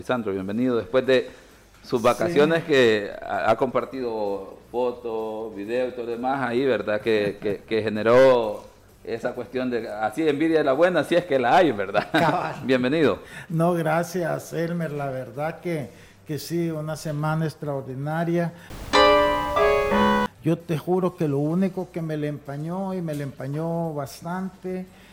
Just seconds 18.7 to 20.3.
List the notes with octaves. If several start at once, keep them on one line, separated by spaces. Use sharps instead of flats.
D4 G#4 C5 D5 B5
G#4 C#5 E5 D6
C#2 B4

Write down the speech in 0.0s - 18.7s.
Lisandro, bienvenido. Después de sus vacaciones que ha, compartido fotos, videos y todo lo demás ahí, ¿verdad? que, que generó esa cuestión de así envidia de la buena, si es que la hay, ¿verdad? Bienvenido. No, gracias, Elmer. La verdad que, que sí, una semana extraordinaria.